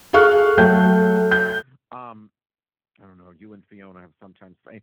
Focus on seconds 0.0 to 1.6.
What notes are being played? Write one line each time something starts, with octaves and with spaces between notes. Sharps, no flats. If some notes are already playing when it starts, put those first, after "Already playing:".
G#4 A4 F5 C#6 F6 F#6
F#3 A3 G5 G6
G6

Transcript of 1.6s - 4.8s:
Um, I don't know. You and Fiona have sometimes,